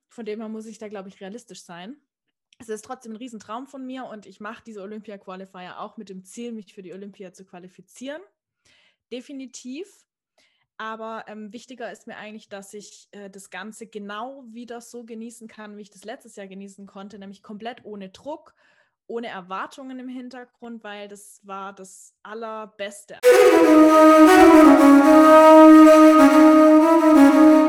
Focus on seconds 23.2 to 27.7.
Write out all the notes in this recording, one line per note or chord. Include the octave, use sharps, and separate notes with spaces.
B4
F#4
G#4
F#4
E4
D#4
F#4
E4
D#4
C#4
C#4
D#4
C#4
D#4
E4
D#4
C#4
D#4